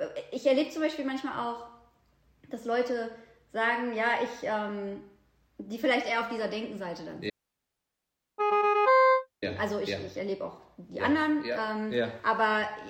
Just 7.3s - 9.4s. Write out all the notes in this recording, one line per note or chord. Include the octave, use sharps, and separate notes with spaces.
G#4
G#4
G#4
G#4
C5